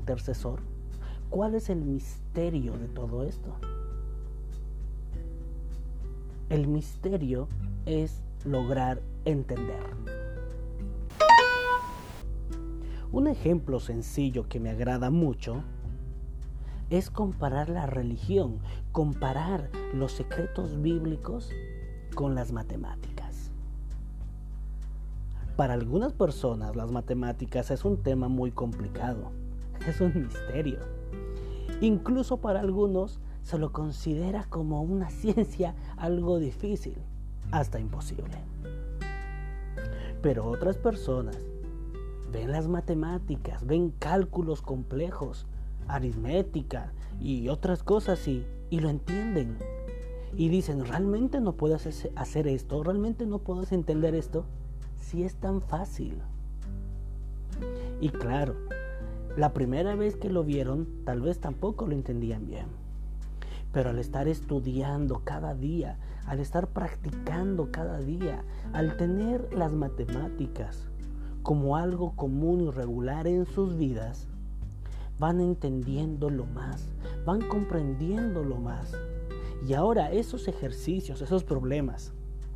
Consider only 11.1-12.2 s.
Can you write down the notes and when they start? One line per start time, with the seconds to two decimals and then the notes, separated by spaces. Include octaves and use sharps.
11.20 D#5
11.29 A#5
11.38 B4